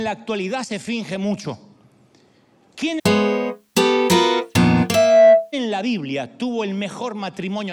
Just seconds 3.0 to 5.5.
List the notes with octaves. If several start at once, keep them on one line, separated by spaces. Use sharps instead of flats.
G#3 B3 C5 C#5
B3 G4 A4
B3 F4 F#4 A#4 B4
F2 A#2 D#3 B3 D4
A#3 E5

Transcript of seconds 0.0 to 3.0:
en la actualidad se finge mucho. ¿Quién